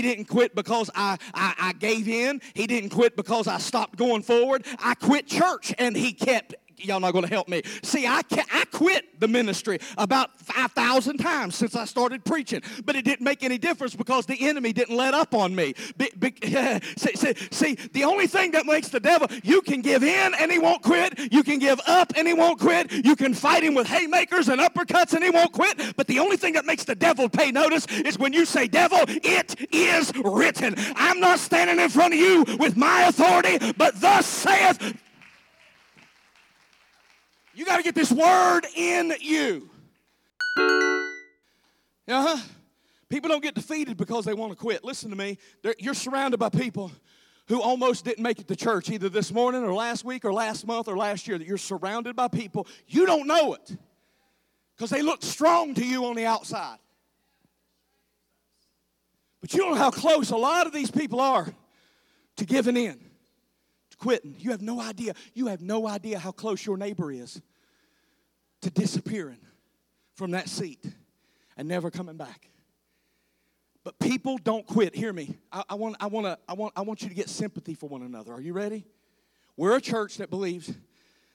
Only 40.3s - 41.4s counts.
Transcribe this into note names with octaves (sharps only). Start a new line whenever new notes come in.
F#6
D4 F#4 A4 F6
F#6
B6